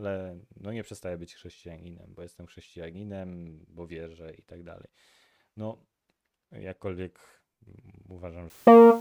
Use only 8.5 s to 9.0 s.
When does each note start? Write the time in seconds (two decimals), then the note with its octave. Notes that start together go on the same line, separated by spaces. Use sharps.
8.67 A#3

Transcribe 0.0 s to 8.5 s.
ale no nie przestaję być chrześcijaninem, bo jestem chrześcijaninem, bo wierzę i tak dalej. No, jakkolwiek uważam,